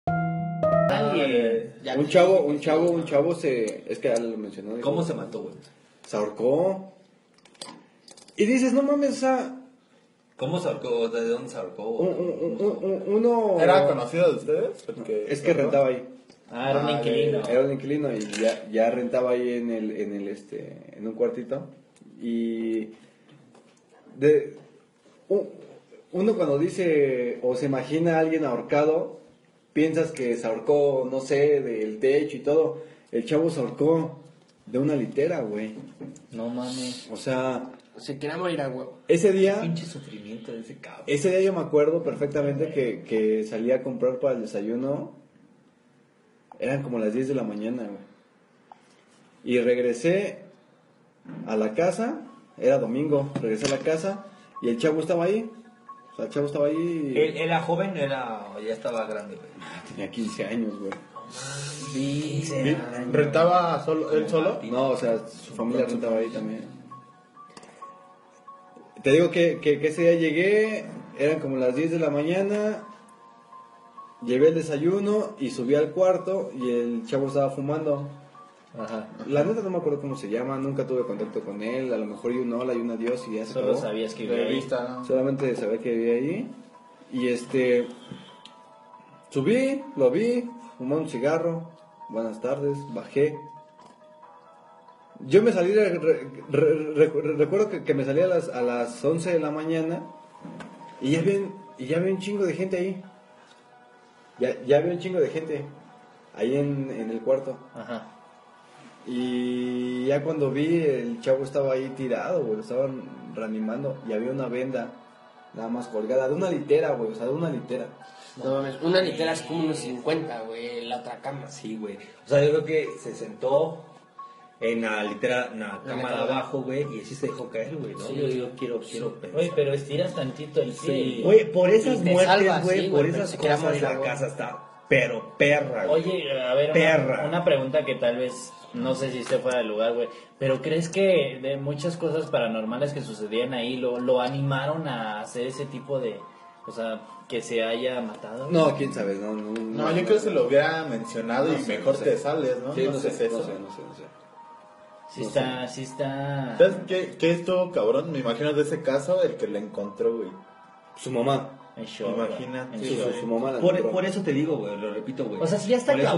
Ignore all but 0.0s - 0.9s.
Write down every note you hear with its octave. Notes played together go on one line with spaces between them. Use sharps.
E3 F5
G3
D#5
E3 E5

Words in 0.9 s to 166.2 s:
ah, alguien. Un chavo, un chavo, un chavo se... Es que ya lo mencionó. dijo, ¿Cómo se mató, güey? Se ahorcó. Y dices, no mames, o sea... ¿Cómo se ahorcó? ¿De dónde se ahorcó? un- un- un- un- uno... ¿Era conocido de ustedes? Porque- Es que rentaba ahí. Ah, era un Ah, inquilino. Era un inquilino y ya, ya rentaba ahí en el, en el este, en un cuartito. Y de uno cuando dice o se imagina a alguien ahorcado, piensas que se ahorcó, no sé, del techo y todo. El chavo se ahorcó de una litera, güey. No mames. O sea, Se quería morir a huevo. ese día, Pinche sufrimiento de ese cabrón. ese día yo me acuerdo perfectamente que, que salí a comprar para el desayuno. Eran como las 10 de la mañana, güey. Y regresé a la casa, era domingo, regresé a la casa y el chavo estaba ahí. O sea, el chavo estaba ahí. ¿Él era joven era ya estaba grande, güey? Tenía 15 años, güey. ¿Rentaba solo, él solo? No, o sea, su familia rentaba ahí también. Te digo que, que, que ese día llegué, eran como las 10 de la mañana, llevé el desayuno y subí al cuarto y el chavo estaba fumando. Ajá. La neta no me acuerdo cómo se llama, nunca tuve contacto con él, a lo mejor y un hola y un adiós y ya se Solo acabó. sabías que vivía ahí. vista, ¿no? Solamente sabía que vivía ahí. Y este. Subí, lo vi, fumé un cigarro. Buenas tardes, bajé. Yo me salí, re- re- re- re- recuerdo que, que me salí a las, a las 11 de la mañana. Y ya había, y ya había un chingo de gente ahí. Ya, ya había un chingo de gente ahí en, en el cuarto. Ajá. Y ya cuando vi, el chavo estaba ahí tirado, güey, lo estaban reanimando y había una venda nada más colgada de una litera, güey, o sea, de una litera. No mames, una litera es como unos 50, güey, la otra cama. Sí, güey. O sea, yo creo que se sentó en la litera, en la cama de abajo, güey, y así se dejó caer, güey, ¿no? Sí. Yo digo, quiero, quiero pensar. Oye, pero estiras tantito el pie. y- Güey, por esas muertes, güey, sí, por esas cosas morir, la casa está, pero perra, güey. Oye, a ver, Perra. una, una pregunta que tal vez, no sé si esté fuera de lugar, güey, pero ¿crees que de muchas cosas paranormales que sucedían ahí lo, lo animaron a hacer ese tipo de, O sea, que se haya matado. No, quién sabe, no, no. No, yo creo que se lo hubiera mencionado No y sé, mejor no sé. te sales, ¿no? Sí, no, no sé sé, eso. no sé, no sé, no sé. Sí está, sí está... ¿Sabes qué, qué estuvo cabrón? Me imagino de ese caso el que le encontró, güey. Su mamá. En shock, güey. Imagínate. En Su, shock. su, su mamá la Por, encontró. por eso te digo, güey, lo repito, güey. O sea, si ya está Por eso